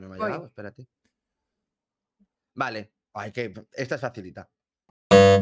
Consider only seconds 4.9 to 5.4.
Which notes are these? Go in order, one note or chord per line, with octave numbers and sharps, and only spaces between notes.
G2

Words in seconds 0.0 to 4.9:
no me ha Voy. llegado, espérate. Vale. Ay, que esta es facilita.